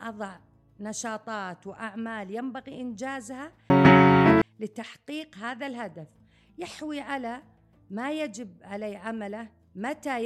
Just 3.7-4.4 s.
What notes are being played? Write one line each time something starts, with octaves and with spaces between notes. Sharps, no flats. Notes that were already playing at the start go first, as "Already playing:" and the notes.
Already playing: C#3 F#3 C#4
C#3 F#3 C#4
A3 E4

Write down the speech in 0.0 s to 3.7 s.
أضع نشاطات وأعمال ينبغي إنجازها